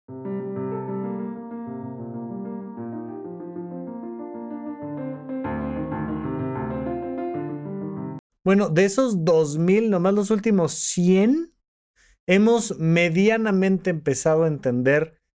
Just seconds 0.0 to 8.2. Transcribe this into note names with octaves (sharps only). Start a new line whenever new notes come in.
C3
G3
G3
C3
A4
G3
A#3
A#3
A#3
A#3
C3
C3
A#2
A#3
G3
A#3
A#3
A#2
D#4
G4
F3
F3
F3
C4
A#3
F4
D4
A#3
D4
D4
D3
C4
C4
C4
D2
C4
D#3
D2
D#3
C3
C3
D2
C4
F4
C4
F4
D3
D3
G3
D#3
C3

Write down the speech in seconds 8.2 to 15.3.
Bueno, de esos 2000, nomás los últimos 100, hemos medianamente empezado a entender